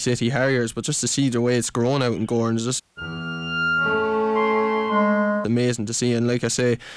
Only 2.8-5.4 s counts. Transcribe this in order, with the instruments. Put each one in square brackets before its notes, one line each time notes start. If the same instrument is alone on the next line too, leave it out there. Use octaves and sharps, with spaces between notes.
[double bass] E2 [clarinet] F6
[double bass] A3 C#4
[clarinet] C6
G#3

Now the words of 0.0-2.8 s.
City Harriers, but just to see the way it's grown out in Gowran is just